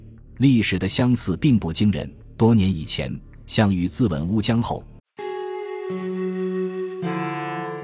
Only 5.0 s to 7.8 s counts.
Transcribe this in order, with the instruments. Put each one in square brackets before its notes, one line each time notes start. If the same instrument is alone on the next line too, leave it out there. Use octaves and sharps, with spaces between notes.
[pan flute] F#4 [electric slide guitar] G#4
[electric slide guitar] F#3
[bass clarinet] D3 [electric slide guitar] F3 [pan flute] E4